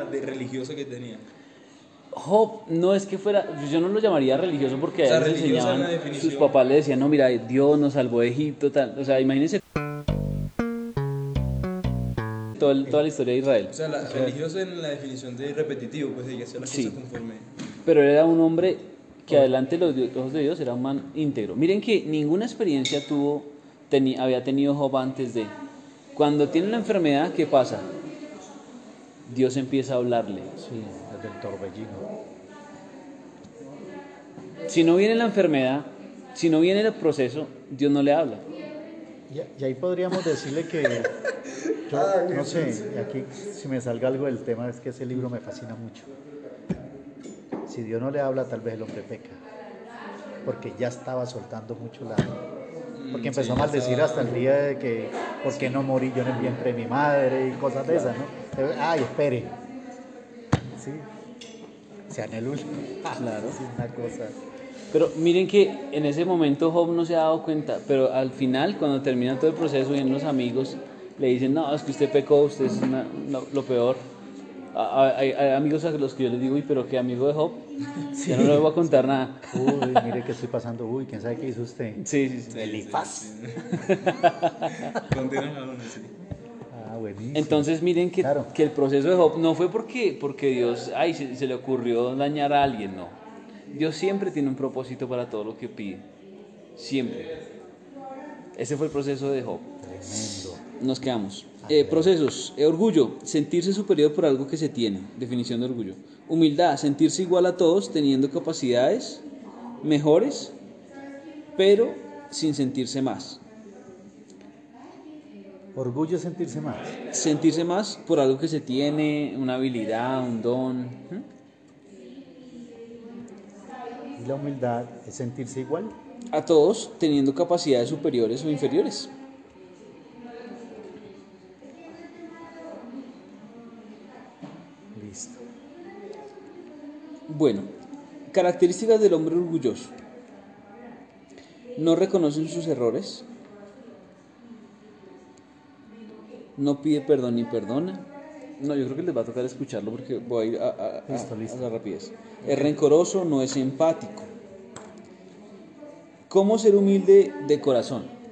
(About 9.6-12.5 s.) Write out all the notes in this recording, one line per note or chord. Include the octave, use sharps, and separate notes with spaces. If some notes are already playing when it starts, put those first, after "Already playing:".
D3
G1
A#3
C#3
C2
F#3
B1
A2